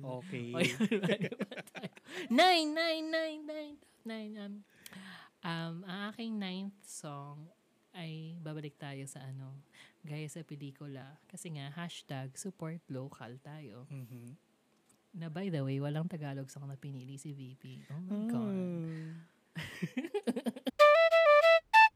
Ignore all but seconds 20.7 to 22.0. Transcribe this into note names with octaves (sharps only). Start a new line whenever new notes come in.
D5
E5
E5
D5
E5
A5